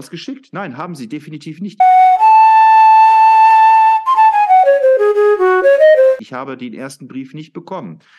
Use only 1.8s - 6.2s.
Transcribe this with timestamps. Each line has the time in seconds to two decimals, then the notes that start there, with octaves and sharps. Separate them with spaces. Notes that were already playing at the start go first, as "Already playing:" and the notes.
Already playing: F#5
2.19 A5
4.06 C6
4.16 A5
4.32 G#5
4.48 F#5
4.65 C#5
4.81 C5
4.98 G#4
5.15 G#4
5.38 F#4
5.63 C#5
5.79 D#5
5.96 C5